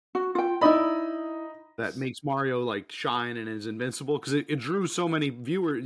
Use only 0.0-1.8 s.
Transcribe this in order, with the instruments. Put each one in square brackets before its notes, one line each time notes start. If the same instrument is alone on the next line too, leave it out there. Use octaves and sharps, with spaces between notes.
[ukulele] F#4
F4 G5
[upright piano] D#4 D#5 B5 [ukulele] E4 D5